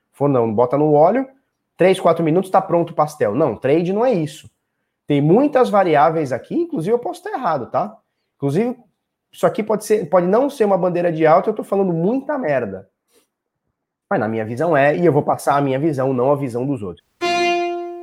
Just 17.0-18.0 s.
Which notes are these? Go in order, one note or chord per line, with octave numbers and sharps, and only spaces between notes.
F4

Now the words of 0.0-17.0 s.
forno não, bota no óleo, 3, 4 minutos está pronto o pastel. Não, trade não é isso. Tem muitas variáveis aqui, inclusive eu posso estar errado, tá? Inclusive, isso aqui pode ser, pode não ser uma bandeira de alta, eu tô falando muita merda. Mas na minha visão é, e eu vou passar a minha visão, não a visão dos outros.